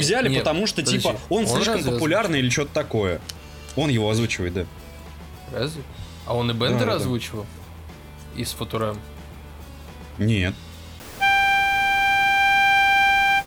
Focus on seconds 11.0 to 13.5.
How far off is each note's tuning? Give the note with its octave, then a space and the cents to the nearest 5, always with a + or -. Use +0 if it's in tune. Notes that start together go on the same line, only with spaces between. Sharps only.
G5 +15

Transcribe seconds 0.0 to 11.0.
взяли, не, потому что подожди, типа он, он слишком популярный или что-то такое. Он его озвучивает, да. Разве? А он и Бендер Да, да. озвучивал? Из Футурам. Нет.